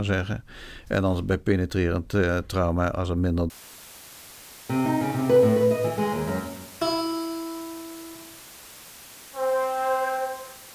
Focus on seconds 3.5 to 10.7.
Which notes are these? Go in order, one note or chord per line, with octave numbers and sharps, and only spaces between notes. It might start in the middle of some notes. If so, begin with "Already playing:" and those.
C3
D#4
C#3
C3
B4
A2
B4
D#5
E3
G#3
D#2
F#2
E4
C4 C5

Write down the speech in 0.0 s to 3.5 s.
zeggen. En dan bij penetrerend trauma als er minder